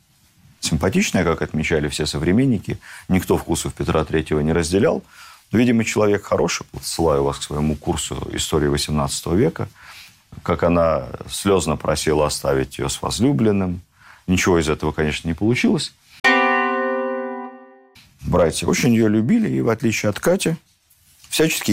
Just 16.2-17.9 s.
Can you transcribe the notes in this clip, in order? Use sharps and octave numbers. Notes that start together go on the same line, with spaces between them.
B3 C4 G4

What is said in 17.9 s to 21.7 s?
Братья очень ее любили, и в отличие от Кати, всячески